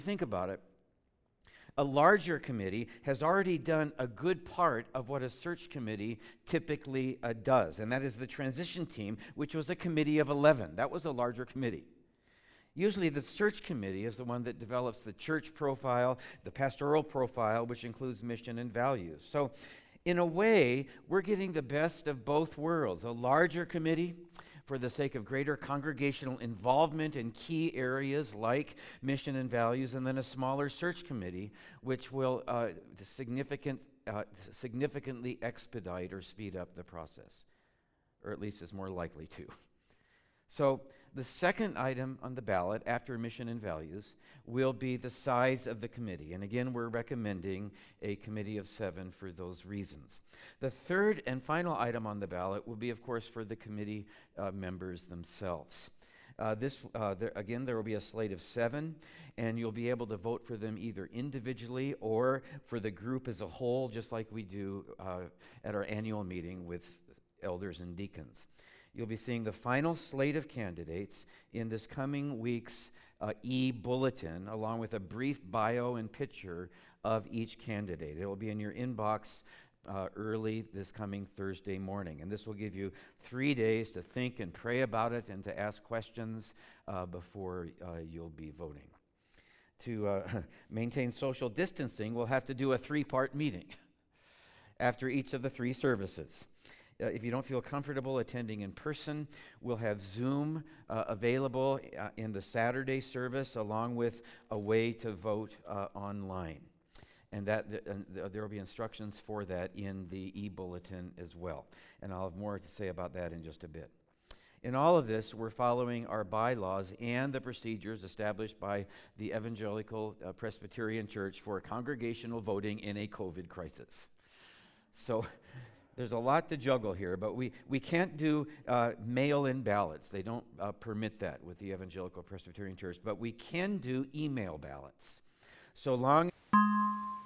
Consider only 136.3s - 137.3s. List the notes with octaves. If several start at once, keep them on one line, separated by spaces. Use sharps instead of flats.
G#3 C6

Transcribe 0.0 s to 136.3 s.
think about it, a larger committee has already done a good part of what a search committee typically uh, does, and that is the transition team, which was a committee of 11. That was a larger committee. Usually, the search committee is the one that develops the church profile, the pastoral profile, which includes mission and values. So, in a way, we're getting the best of both worlds a larger committee for the sake of greater congregational involvement in key areas like mission and values, and then a smaller search committee, which will uh, significant, uh, significantly expedite or speed up the process, or at least is more likely to. So, the second item on the ballot after mission and values will be the size of the committee. And again, we're recommending a committee of seven for those reasons. The third and final item on the ballot will be, of course, for the committee uh, members themselves. Uh, this uh, there, again, there will be a slate of seven, and you'll be able to vote for them either individually or for the group as a whole, just like we do uh, at our annual meeting with elders and deacons. You'll be seeing the final slate of candidates in this coming week's uh, e bulletin, along with a brief bio and picture of each candidate. It will be in your inbox uh, early this coming Thursday morning. And this will give you three days to think and pray about it and to ask questions uh, before uh, you'll be voting. To uh, maintain social distancing, we'll have to do a three part meeting after each of the three services. Uh, if you don't feel comfortable attending in person, we'll have Zoom uh, available uh, in the Saturday service along with a way to vote uh, online. And that there will be instructions for that in the e bulletin as well. And I'll have more to say about that in just a bit. In all of this, we're following our bylaws and the procedures established by the Evangelical uh, Presbyterian Church for congregational voting in a COVID crisis. So, there's a lot to juggle here, but we, we can't do uh, mail in ballots. They don't uh, permit that with the Evangelical Presbyterian Church, but we can do email ballots so long